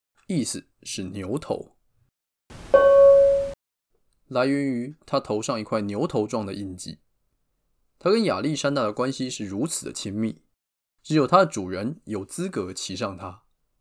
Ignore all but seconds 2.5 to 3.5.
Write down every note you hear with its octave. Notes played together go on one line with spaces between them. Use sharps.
C#5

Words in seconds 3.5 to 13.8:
来源于他头上一块牛头状的印记。他跟亚历山大的关系是如此的亲密，只有他的主人有资格骑上它，